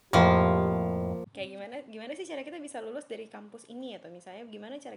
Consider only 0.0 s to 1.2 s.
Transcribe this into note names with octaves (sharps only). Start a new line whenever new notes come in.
F2 A2 F3 A#3 G4